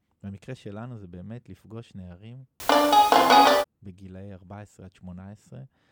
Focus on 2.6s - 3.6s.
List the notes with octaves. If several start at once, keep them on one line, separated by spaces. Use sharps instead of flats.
D4 D5
G#4
E3 C4 F4
B3 C#4 G#4
G4 D5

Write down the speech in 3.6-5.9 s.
בגילאי 14 עד 18,